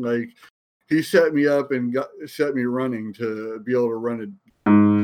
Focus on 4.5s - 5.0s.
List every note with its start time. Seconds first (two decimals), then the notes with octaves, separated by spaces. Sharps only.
4.66 G#2